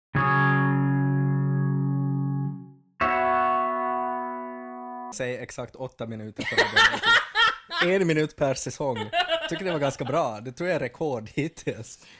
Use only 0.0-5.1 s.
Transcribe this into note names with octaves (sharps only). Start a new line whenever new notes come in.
C#3 F#3 C#4 G#4 C#5
B3 F#4 C#5 E5